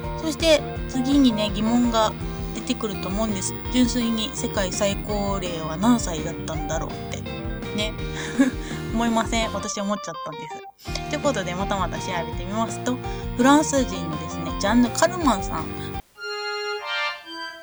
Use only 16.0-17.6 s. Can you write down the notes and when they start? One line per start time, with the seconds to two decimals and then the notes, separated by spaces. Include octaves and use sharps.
16.17 G#4 F6
16.80 D5 F5 G5 A5 A#5 C6
17.24 E4 G6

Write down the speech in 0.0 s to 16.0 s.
そして次にね疑問が出てくると思うんです。純粋に世界最高齢は何歳だったんだろうって。ね。思いません。私思っちゃったんです。ということでまたまた調べてみますとフランス人のですねジャンヌ・カルマンさん。